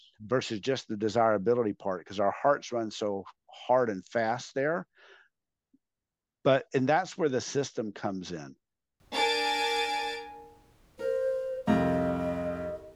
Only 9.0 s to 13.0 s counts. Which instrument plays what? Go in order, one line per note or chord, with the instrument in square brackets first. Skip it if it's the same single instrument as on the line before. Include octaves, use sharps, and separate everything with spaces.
[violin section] D4 A#4 G#5 A6 D7
[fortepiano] A#4 [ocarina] C5
[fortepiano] C2 F2 A#5 [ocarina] D#5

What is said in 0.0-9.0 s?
versus just the desirability part because our hearts run so hard and fast there. But, and that's where the system comes in.